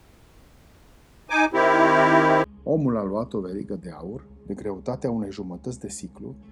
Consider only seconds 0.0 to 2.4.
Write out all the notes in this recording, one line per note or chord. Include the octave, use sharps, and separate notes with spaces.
D#4 G#5 D6
D#3 C4 E4 G4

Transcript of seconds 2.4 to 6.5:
omul a luat o verigă de aur, de greutatea unei jumătăți de siclu,